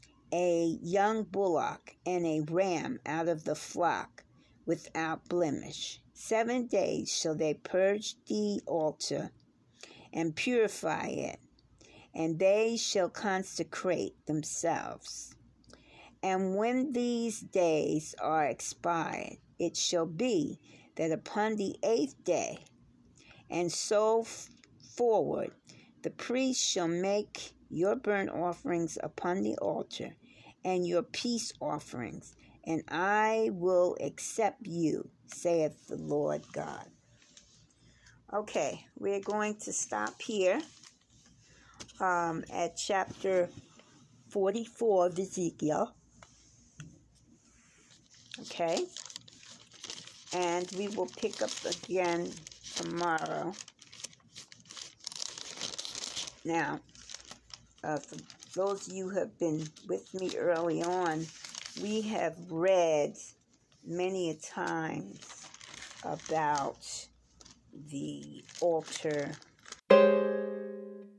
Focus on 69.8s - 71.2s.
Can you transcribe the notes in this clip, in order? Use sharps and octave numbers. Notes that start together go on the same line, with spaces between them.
G#3 G4 C5 C#5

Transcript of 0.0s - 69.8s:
a young bullock and a ram out of the flock without blemish. Seven days shall they purge the altar and purify it, and they shall consecrate themselves. And when these days are expired, it shall be that upon the eighth day, and so forward, the priest shall make your burnt offerings upon the altar, and your peace offerings, and I will accept you, saith the Lord God. Okay, we're going to stop here um, at chapter 44 of Ezekiel. Okay, and we will pick up again tomorrow. Now, uh, those of you who have been with me early on, we have read many a times about the altar,